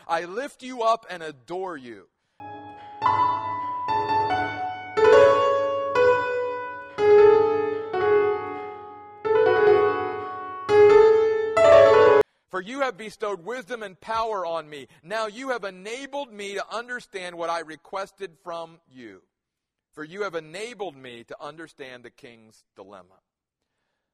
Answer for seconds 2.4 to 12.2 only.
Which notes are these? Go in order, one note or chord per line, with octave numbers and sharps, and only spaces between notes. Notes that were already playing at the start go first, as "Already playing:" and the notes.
Already playing: G#5
A5
B5
A5
A5
F#5
A4
B4
C#5
B4
G#4
G#4
A4
F#4
G#4
A4
B4
F#4
G#4
F#4
G#4
A4
E5
D5
C#5
A4
B4
G#4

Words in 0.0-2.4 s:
I lift you up and adore you.